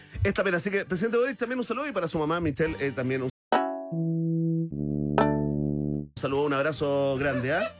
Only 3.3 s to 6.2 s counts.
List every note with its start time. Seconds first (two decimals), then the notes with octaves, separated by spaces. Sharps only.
3.52 C#4 E4 F#4
3.92 E3
4.72 D2
5.18 A3 D4